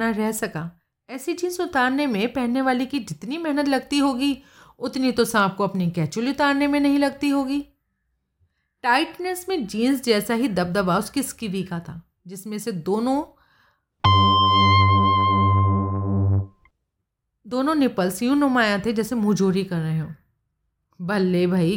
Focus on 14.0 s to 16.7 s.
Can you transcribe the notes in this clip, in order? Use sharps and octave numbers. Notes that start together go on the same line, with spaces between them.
G2 C6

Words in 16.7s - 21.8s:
दोनों निपल्स यूँ नुमाया थे जैसे मुँहजोरी कर रहे हो। भल्ले भाई,